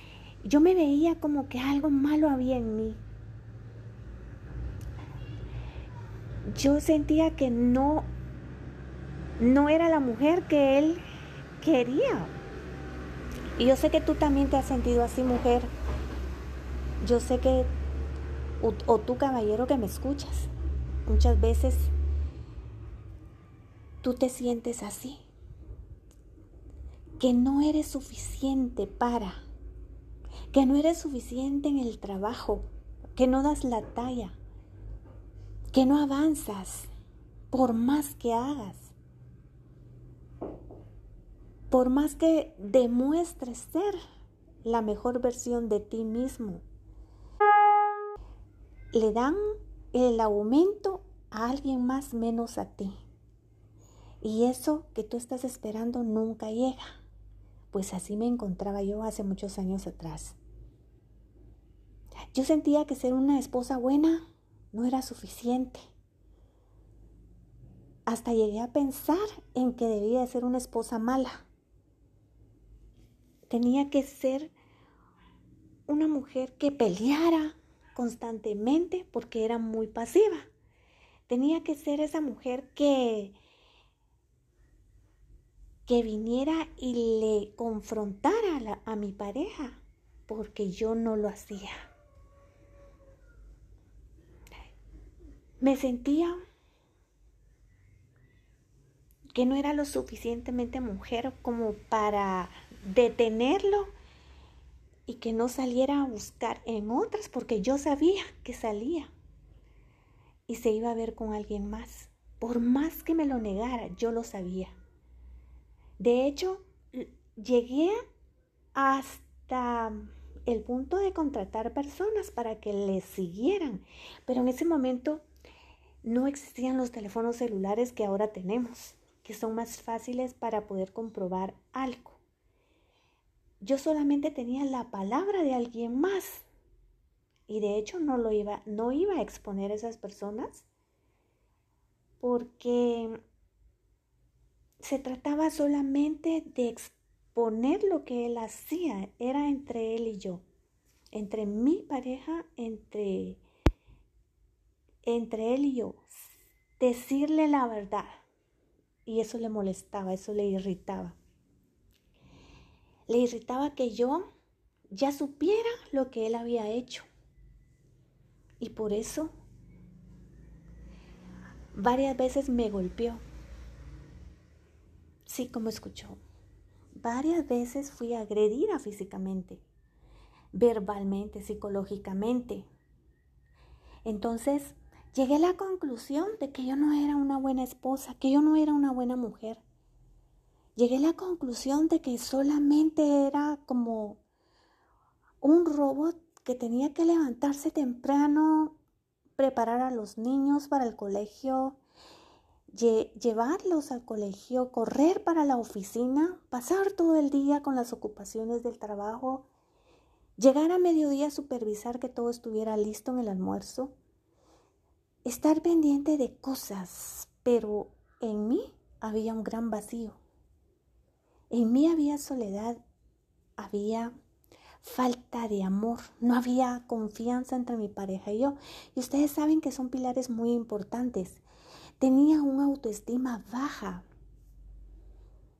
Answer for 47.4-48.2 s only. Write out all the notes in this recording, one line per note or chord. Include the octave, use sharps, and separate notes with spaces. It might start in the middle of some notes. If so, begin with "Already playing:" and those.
Already playing: G#4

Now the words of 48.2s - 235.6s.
le dan el aumento a alguien más menos a ti. Y eso que tú estás esperando nunca llega. Pues así me encontraba yo hace muchos años atrás. Yo sentía que ser una esposa buena no era suficiente. Hasta llegué a pensar en que debía ser una esposa mala. Tenía que ser una mujer que peleara constantemente porque era muy pasiva. Tenía que ser esa mujer que que viniera y le confrontara a, a mi pareja porque yo no lo hacía. Me sentía que no era lo suficientemente mujer como para detenerlo y que no saliera a buscar en otras porque yo sabía que salía y se iba a ver con alguien más. Por más que me lo negara, yo lo sabía. De hecho, llegué hasta el punto de contratar personas para que le siguieran, pero en ese momento no existían los teléfonos celulares que ahora tenemos, que son más fáciles para poder comprobar algo. Yo solamente tenía la palabra de alguien más y de hecho no lo iba no iba a exponer a esas personas porque se trataba solamente de exponer lo que él hacía, era entre él y yo, entre mi pareja, entre, entre él y yo, decirle la verdad. Y eso le molestaba, eso le irritaba. Le irritaba que yo ya supiera lo que él había hecho. Y por eso varias veces me golpeó Sí, como escuchó. Varias veces fui agredida físicamente, verbalmente, psicológicamente. Entonces, llegué a la conclusión de que yo no era una buena esposa, que yo no era una buena mujer. Llegué a la conclusión de que solamente era como un robot que tenía que levantarse temprano, preparar a los niños para el colegio, llevarlos al colegio, correr para la oficina, pasar todo el día con las ocupaciones del trabajo, llegar a mediodía a supervisar que todo estuviera listo en el almuerzo, estar pendiente de cosas, pero en mí había un gran vacío. En mí había soledad, había falta de amor, no había confianza entre mi pareja y yo. Y ustedes saben que son pilares muy importantes. Tenía una autoestima baja